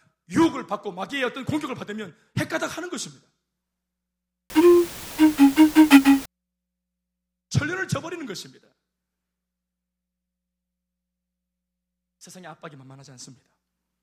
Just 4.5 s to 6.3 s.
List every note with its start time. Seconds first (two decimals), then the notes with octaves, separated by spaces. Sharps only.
4.55 D#4
4.62 F4
5.19 D#4
5.39 C#4
5.57 D#4
5.76 D#4
5.91 C#4
6.05 C#4